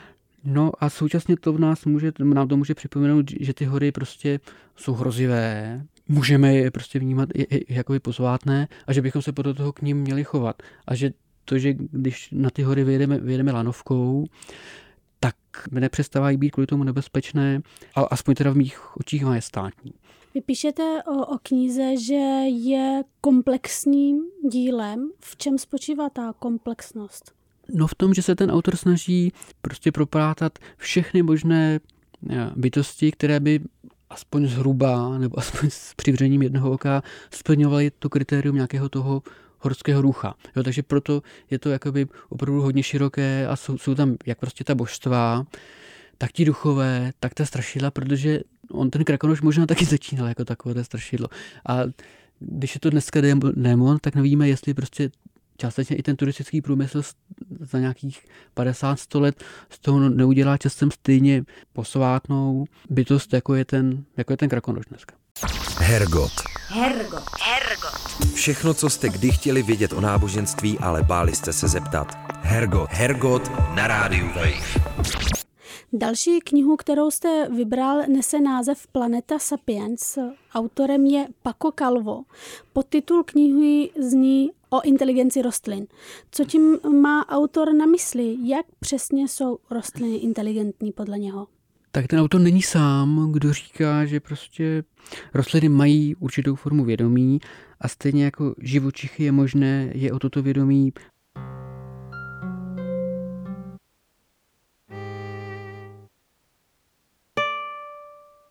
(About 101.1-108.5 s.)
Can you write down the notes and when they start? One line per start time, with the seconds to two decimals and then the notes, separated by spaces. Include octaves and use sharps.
101.36 C2
102.12 F6
102.42 F#3
102.77 C5
103.45 G3
104.90 G#2 G4
107.37 D5